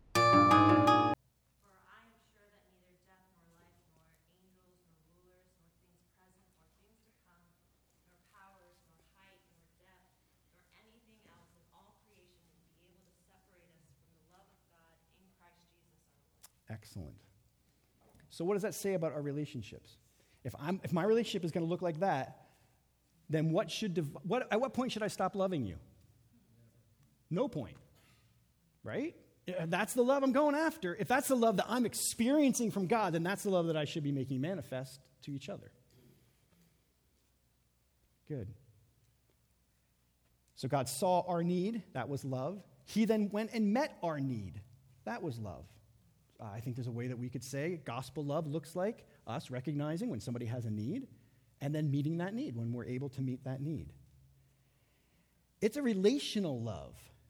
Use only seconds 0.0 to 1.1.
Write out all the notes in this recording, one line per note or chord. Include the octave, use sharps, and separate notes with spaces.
A#2 D5
G2
G#2 G#4
A#2
G#4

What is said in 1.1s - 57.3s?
For I am sure that neither death nor life, nor angels, nor rulers, nor things present, nor things to come, nor powers, nor height, nor depth, nor anything else in all creation will be able to separate us from the love of God in Christ Jesus our Lord. Excellent. So, what does that say about our relationships? If, I'm, if my relationship is going to look like that, then what should div- what, at what point should I stop loving you? No point. Right? That's the love I'm going after. If that's the love that I'm experiencing from God, then that's the love that I should be making manifest to each other. Good. So God saw our need, that was love. He then went and met our need, that was love. Uh, I think there's a way that we could say gospel love looks like us recognizing when somebody has a need and then meeting that need when we're able to meet that need. It's a relational love.